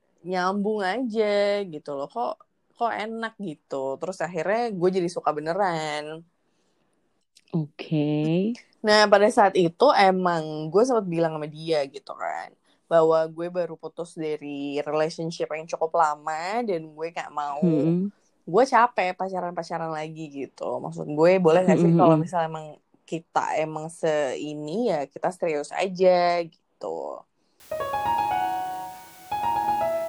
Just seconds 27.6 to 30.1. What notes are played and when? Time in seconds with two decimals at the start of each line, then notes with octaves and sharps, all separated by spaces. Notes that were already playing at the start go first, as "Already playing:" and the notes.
27.71 D#5
27.80 C#5
27.93 G#5
28.06 A#5
28.18 G#5
28.31 F#5
29.32 G#5
29.43 A#5
29.56 G#5
29.68 G#5
29.81 E5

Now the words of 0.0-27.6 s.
nyambung aja gitu loh kok kok enak gitu terus akhirnya gue jadi suka beneran oke okay. nah pada saat itu emang gue sempat bilang sama dia gitu kan bahwa gue baru putus dari relationship yang cukup lama dan gue gak mau hmm. gue capek pacaran-pacaran lagi gitu maksud gue boleh gak sih hmm. kalau misalnya emang kita emang seini ya kita serius aja gitu